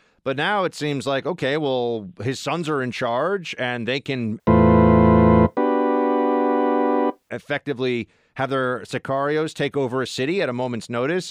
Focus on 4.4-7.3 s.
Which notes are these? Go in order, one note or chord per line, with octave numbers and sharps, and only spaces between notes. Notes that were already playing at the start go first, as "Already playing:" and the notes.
E2 A2 A3 F4 B4 C5
B3 D4 F#4 G4 B4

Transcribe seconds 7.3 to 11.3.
effectively have their sicarios take over a city at a moment's notice.